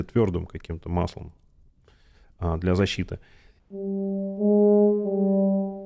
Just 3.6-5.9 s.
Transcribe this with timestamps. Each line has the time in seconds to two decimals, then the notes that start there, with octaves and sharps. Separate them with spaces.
3.73 G3
4.39 G#3
5.05 G3